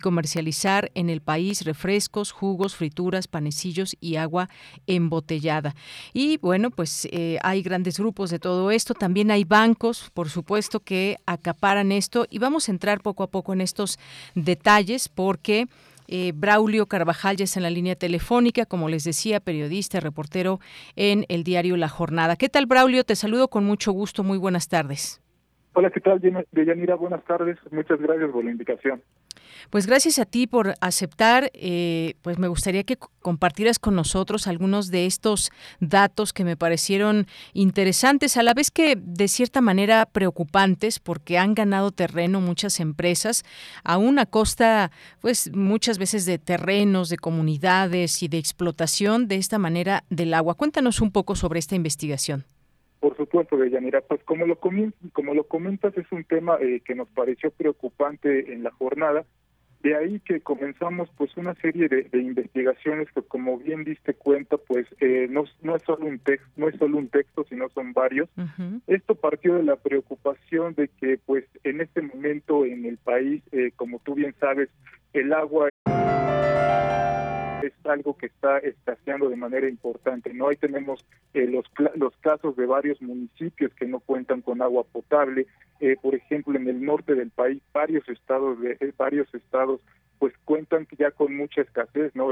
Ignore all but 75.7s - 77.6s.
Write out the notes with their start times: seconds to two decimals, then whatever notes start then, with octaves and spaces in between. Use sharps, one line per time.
75.86 D2 C3 F3 A3 F5
76.07 E5
76.28 D5
76.42 E5
76.56 F5
76.69 G5
76.79 F5
76.90 G5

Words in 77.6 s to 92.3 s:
es algo que está escaseando de manera importante no ahí tenemos eh, los los casos de varios municipios que no cuentan con agua potable por ejemplo en el norte del país varios estados de varios estados pues cuentan ya con mucha escasez, ¿no?